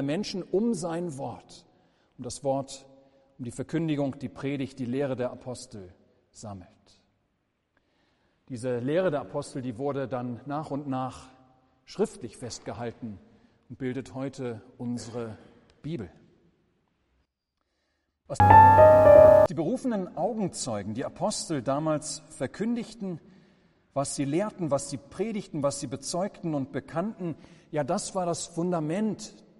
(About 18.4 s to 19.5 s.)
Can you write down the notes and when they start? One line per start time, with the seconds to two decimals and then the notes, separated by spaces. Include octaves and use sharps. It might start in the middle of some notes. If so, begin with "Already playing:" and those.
Already playing: G2 G3 G#5
18.50 A5
18.78 D#5
19.05 D5
19.15 D#5
19.25 D5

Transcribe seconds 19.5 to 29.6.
die berufenen Augenzeugen, die Apostel damals verkündigten, was sie lehrten, was sie predigten, was sie bezeugten und bekannten, ja, das war das Fundament